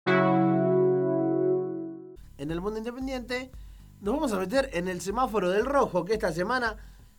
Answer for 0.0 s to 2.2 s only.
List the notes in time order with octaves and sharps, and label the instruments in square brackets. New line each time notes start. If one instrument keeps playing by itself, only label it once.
[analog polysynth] C#3 F#3 E4 F#4